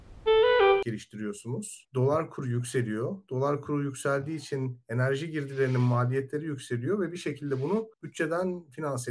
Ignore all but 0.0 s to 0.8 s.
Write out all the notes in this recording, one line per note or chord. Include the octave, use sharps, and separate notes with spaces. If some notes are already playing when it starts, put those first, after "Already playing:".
A4
B4
G4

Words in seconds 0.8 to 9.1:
geliştiriyorsunuz. Dolar kuru yükseliyor. Dolar kuru yükseldiği için enerji girdilerinin maliyetleri yükseliyor ve bir şekilde bunu bütçeden finanse